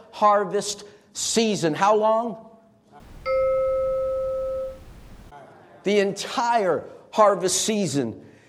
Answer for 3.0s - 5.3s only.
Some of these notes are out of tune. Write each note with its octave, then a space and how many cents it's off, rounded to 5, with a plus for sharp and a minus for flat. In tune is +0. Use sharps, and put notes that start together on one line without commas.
C5 +15 E6 -25